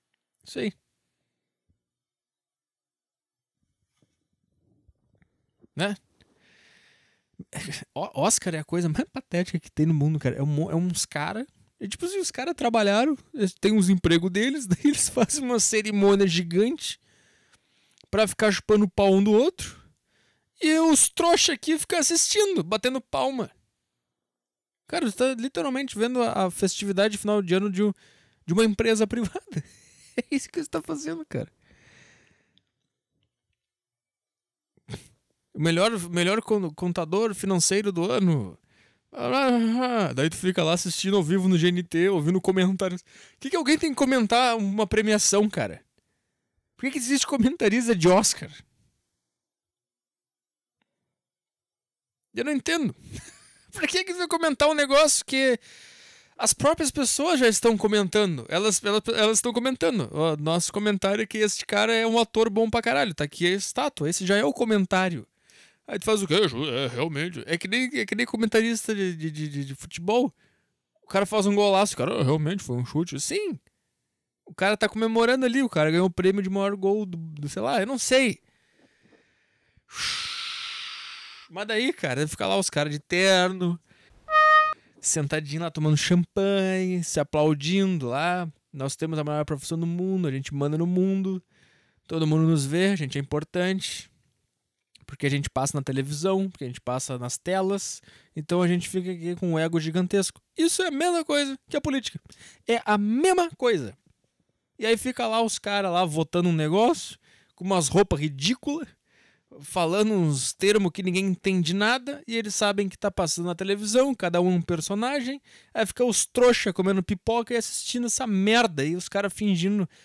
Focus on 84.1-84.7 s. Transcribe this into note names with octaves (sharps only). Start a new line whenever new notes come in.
D#5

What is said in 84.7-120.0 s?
sentadinho lá tomando champanhe, se aplaudindo lá. Nós temos a maior profissão do mundo, a gente manda no mundo, todo mundo nos vê, a gente é importante. Porque a gente passa na televisão, porque a gente passa nas telas, então a gente fica aqui com um ego gigantesco. Isso é a mesma coisa que a política. É a mesma coisa. E aí fica lá os caras lá votando um negócio, com umas roupas ridículas, falando uns termos que ninguém entende nada e eles sabem que tá passando na televisão, cada um um personagem. Aí fica os trouxa comendo pipoca e assistindo essa merda e os caras fingindo